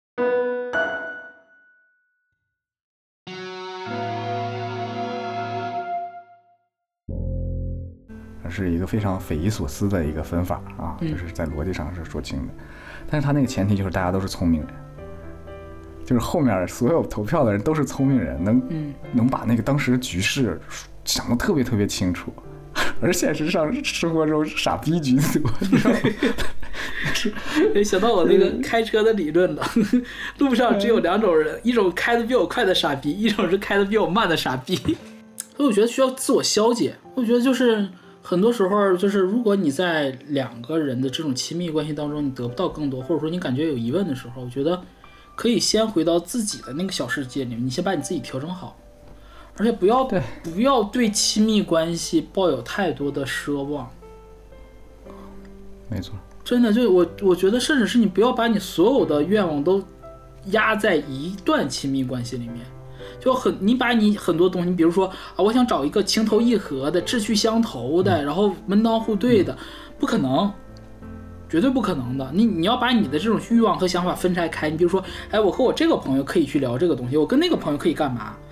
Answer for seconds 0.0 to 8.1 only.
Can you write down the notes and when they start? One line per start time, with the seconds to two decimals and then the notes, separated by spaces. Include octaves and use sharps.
0.18 B3
0.73 F#6
3.27 F#3
3.86 A2 B3 F5
7.08 F1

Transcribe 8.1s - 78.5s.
而是一个非常匪夷所思的一个分法啊，嗯就是在逻辑上是说清的。但是他那个前提就是大家都是聪明人，就是后面所有投票的人都是聪明人，能嗯，能把那个当时的局势想得特别特别清楚，而现实上生活中傻逼居多，你知道吗？哎，想到我那个开车的理论了。路上只有两种人，一种开的比我快的傻逼，一种是开的比我慢的傻逼。所以我觉得需要自我消解。我觉得就是很多时候，就是如果你在两个人的这种亲密关系当中，你得不到更多，或者说你感觉有疑问的时候，我觉得可以先回到自己的那个小世界里面，你先把你自己调整好，而且不要对不要对亲密关系抱有太多的奢望。没错，真的，就我我觉得，甚至是你不要把你所有的愿望都压在一段亲密关系里面，就很你把你很多东西，比如说啊，我想找一个情投意合的、志趣相投的，然后门当户对的，不可能，绝对不可能的。你你要把你的这种欲望和想法分拆开。你比如说，哎，我和我这个朋友可以去聊这个东西，我跟那个朋友可以干嘛？